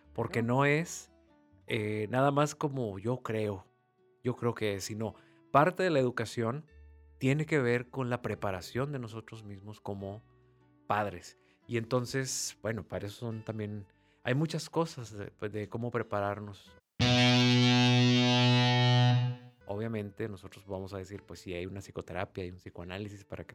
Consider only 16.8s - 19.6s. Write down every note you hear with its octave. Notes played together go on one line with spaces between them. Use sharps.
B2 B3